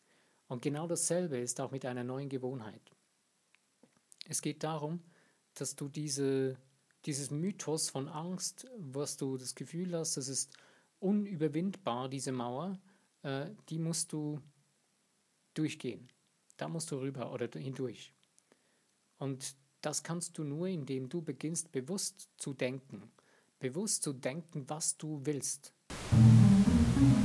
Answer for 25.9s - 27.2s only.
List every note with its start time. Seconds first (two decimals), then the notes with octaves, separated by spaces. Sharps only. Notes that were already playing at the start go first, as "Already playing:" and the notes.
26.12 A#2 D#3 A3
26.41 G3 G#3
26.66 E2 F3 A#3 B3
26.84 B1
26.96 C3 C#4
27.10 G#3 B3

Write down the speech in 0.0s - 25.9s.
Und genau dasselbe ist auch mit einer neuen Gewohnheit. Es geht darum, dass du diese, dieses Mythos von Angst, was du das Gefühl hast, das ist unüberwindbar, diese Mauer, äh, die musst du durchgehen. Da musst du rüber oder hindurch. Und das kannst du nur, indem du beginnst bewusst zu denken. Bewusst zu denken, was du willst,